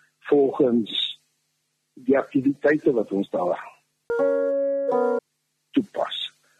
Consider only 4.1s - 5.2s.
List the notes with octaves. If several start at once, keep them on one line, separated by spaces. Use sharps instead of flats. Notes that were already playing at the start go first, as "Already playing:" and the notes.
Already playing: A#4
C#4
B4
B3 A#4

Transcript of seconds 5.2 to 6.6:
toepas.